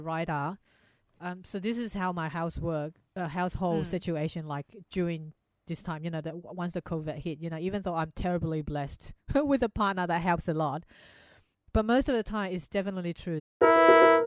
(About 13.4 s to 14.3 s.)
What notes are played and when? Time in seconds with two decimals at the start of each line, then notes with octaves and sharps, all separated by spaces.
13.61 E4 A#4
13.76 B4
13.89 A#4
14.02 A#4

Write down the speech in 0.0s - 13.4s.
writer. Um, so this is how my housework, uh, household Mm. situation like during this time. You know, that once the COVID hit, you know, even though I'm terribly blessed with a partner that helps a lot, but most of the time it's definitely true